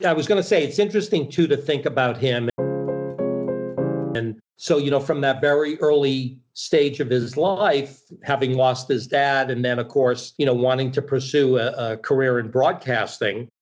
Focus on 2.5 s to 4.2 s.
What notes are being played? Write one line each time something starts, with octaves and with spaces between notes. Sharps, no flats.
C#3 F3 G#3 C5
C5
C3 F3 G#3 C#5
C5
C#3 E3 G3 C5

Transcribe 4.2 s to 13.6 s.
And so, you know, from that very early stage of his life, having lost his dad, and then, of course, you know, wanting to pursue a, a career in broadcasting,